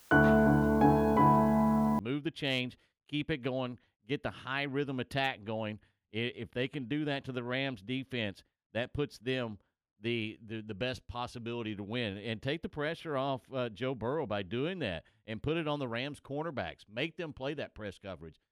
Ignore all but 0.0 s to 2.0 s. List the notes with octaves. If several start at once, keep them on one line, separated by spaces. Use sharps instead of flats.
D2 D3 A3 E4 F#6
D2 D3 A3 E4
D2 D3 A3 E4 G#5
D2 D3 A3 E4 B5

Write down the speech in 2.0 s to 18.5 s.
Move the change, keep it going, get the high rhythm attack going. If they can do that to the Rams defense, that puts them the the, the best possibility to win. And take the pressure off uh, Joe Burrow by doing that and put it on the Rams cornerbacks. Make them play that press coverage.